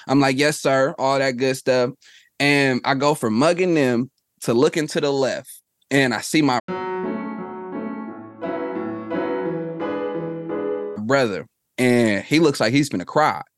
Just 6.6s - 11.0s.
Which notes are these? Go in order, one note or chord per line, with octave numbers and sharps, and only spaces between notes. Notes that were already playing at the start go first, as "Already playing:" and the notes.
F#3
A3 C#4
F#3
A3 C#4
A2
F#3 C#4 E4 B4
A2
F#3 C#4 E4 B4
E3
G#3 D4 G#4 B4
E3
G#3 D4 G#4 B4